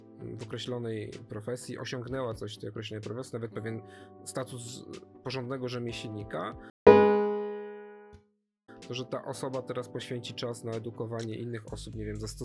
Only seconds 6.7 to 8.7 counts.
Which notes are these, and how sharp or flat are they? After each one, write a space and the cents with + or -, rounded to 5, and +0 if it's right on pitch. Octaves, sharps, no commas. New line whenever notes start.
G#3 +0 B4 -20